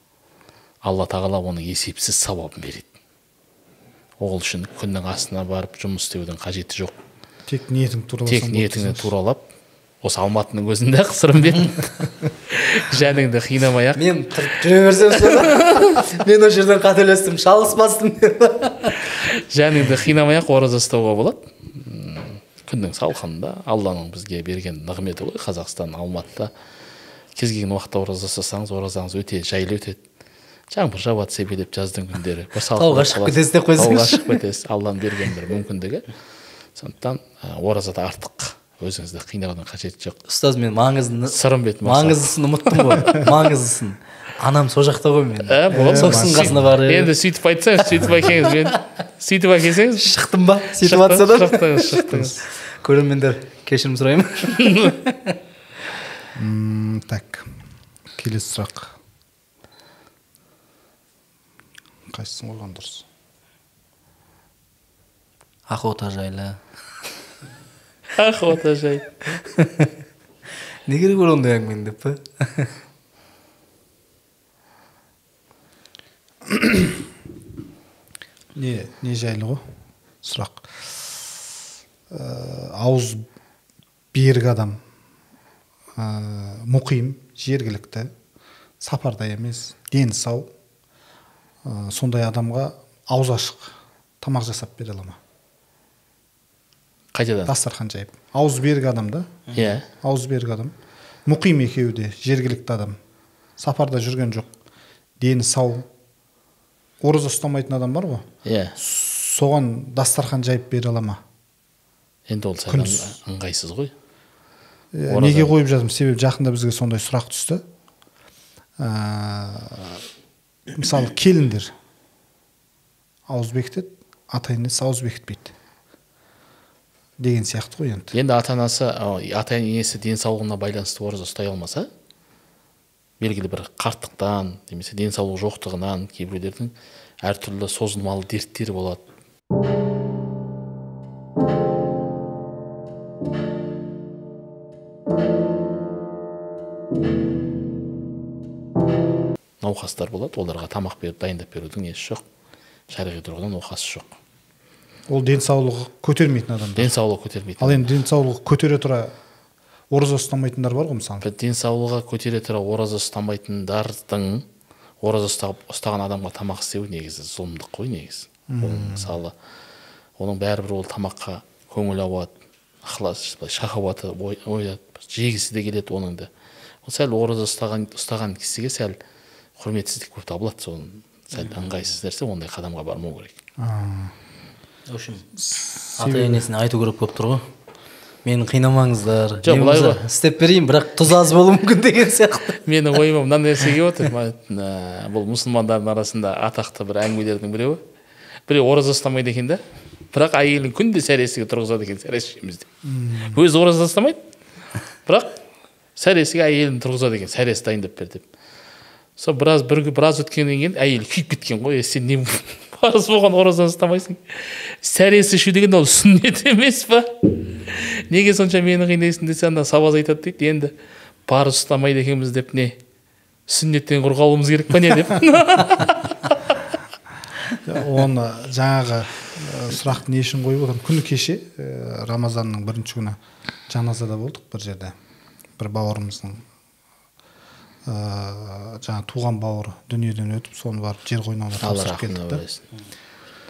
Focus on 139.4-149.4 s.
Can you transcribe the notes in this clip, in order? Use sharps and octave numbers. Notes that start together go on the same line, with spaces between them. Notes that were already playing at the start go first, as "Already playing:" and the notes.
C2 C3 G#3 D4
F1 F2 D3 G#3 C4
F2 D3 A3 D4
F2 E3 A3 D4
F1 E2 D3 A3 E4
F2 C3 E3